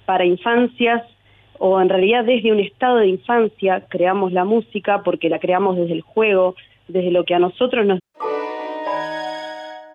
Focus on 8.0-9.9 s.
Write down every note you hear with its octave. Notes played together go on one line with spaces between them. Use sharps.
D4 D#4 F#4 A4 B4 A5 D6
D5 F#5 G#5 B5 G#6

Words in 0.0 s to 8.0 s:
para infancias o en realidad desde un estado de infancia creamos la música porque la creamos desde el juego, desde lo que a nosotros nos